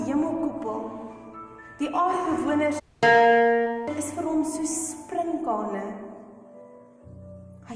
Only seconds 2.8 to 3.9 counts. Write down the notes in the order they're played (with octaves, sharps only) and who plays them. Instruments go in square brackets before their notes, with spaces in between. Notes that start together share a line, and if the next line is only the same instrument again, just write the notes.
[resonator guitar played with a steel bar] A#3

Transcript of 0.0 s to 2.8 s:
hemelkoepel. Die aardbewoners